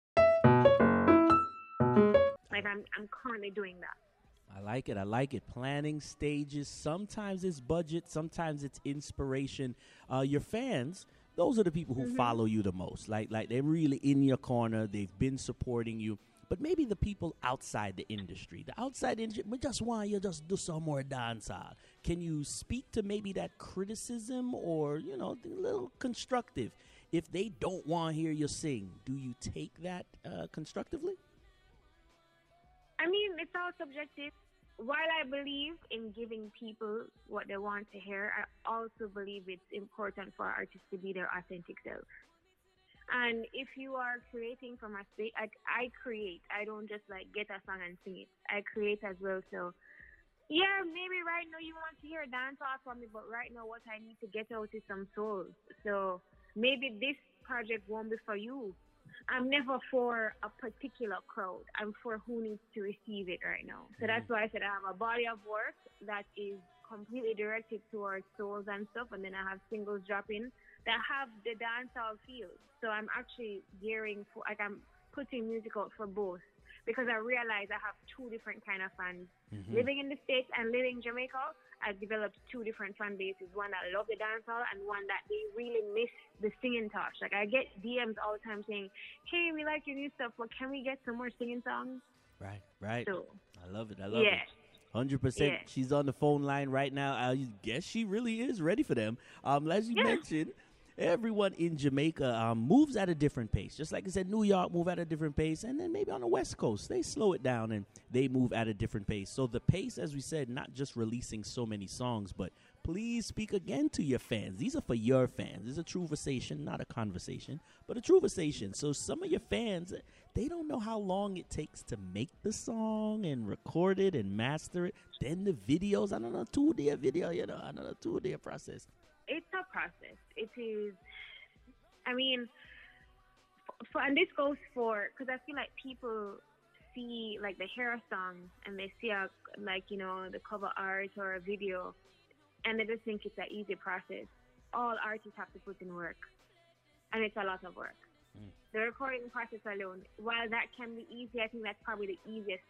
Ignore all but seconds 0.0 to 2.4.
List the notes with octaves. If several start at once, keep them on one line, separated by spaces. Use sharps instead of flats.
E5
B2
C#5
F#1
E4
E6
B2
G#3
C#5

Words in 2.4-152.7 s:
Like I'm I'm currently doing that. I like it. I like it. Planning stages. Sometimes it's budget. Sometimes it's inspiration. Uh, your fans, those are the people who follow you the most. Like, like they're really in your corner. They've been supporting you. But maybe the people outside the industry, the outside industry, we just want you just do some more dancehall. Can you speak to maybe that criticism or you know, a little constructive? If they don't want to hear you sing, do you take that uh, constructively? I mean, it's all subjective. While I believe in giving people what they want to hear, I also believe it's important for artists to be their authentic self. And if you are creating from a space, like I create, I don't just like get a song and sing it. I create as well. So, yeah, maybe right now you want to hear dancehall from me, but right now what I need to get out is some soul. So maybe this project won't be for you. I'm never for a particular crowd. I'm for who needs to receive it right now. So that's mm. why I said I have a body of work that is completely directed towards souls and stuff, and then I have singles dropping that have the dancehall feel. So I'm actually gearing for like I'm putting music out for both because I realize I have two different kind of fans. Living in the States and living in Jamaica, I've developed two different fan bases. One that love the dancehall and one that they really miss the singing touch. Like I get DMs all the time saying, Hey, we like your new stuff, but can we get some more singing songs? Right, right. So I love it. I love Yeah. it. Hundred percent. She's on the phone line right now. I guess she really is ready for them. Um, as you Yeah. mentioned, everyone in Jamaica um, moves at a different pace. Just like I said, New York move at a different pace, and then maybe on the West Coast they slow it down and they move at a different pace. So the pace, as we said, not just releasing so many songs, but please speak again to your fans. These are for your fans. It's a true conversation, not a conversation, but a true conversation. So some of your fans, they don't know how long it takes to make the song and record it and master it. Then the videos, I don't know, two day video, you know, know, two day process. It's a process. It is. I mean, for, and this goes for because I feel like people see like the hair song and they see a like you know the cover art or a video, and they just think it's an easy process. All artists have to put in work, and it's a lot of work. Mm. The recording process alone, while that can be easy, I think that's probably the easiest